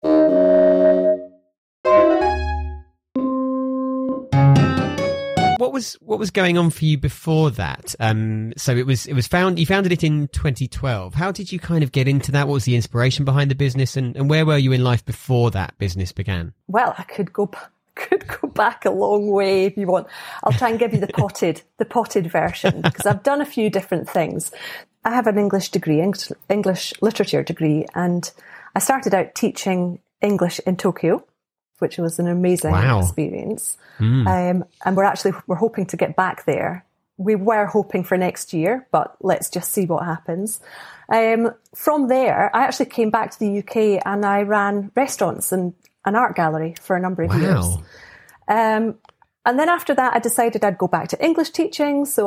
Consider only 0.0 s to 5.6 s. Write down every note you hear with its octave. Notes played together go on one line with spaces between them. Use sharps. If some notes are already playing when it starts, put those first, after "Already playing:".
D#2 D#5
F#2 D#5
F#4 C5 D#5 C6
E4
F#4
D2 G#5
C4
C#3
C4
D4
C#5
F#5